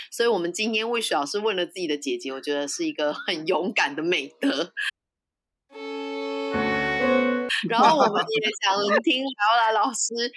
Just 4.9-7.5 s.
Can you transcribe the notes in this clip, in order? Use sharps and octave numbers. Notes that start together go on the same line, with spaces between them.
C#4 A4
D2 F#4
B3 C5 C#5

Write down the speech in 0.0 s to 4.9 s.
所以，我们今天魏雪老师问了自己的姐姐，我觉得是一个很勇敢的美德。